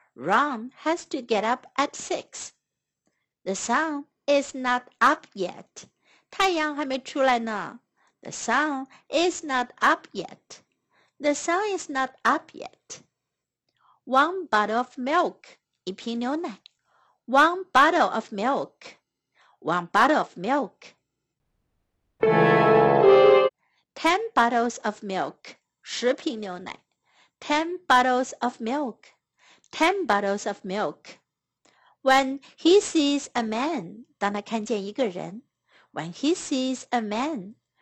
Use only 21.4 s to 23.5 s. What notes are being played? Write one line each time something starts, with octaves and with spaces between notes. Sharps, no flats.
C#2 E3 A3 A4 G#5
G4 G#4 C5 D5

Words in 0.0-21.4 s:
Ron has to get up at six. The sun is not up yet. 太阳还没出来呢。The sun is not up yet. The sun is not up yet. One bottle of milk. 一瓶牛奶。One bottle of milk. One bottle of milk.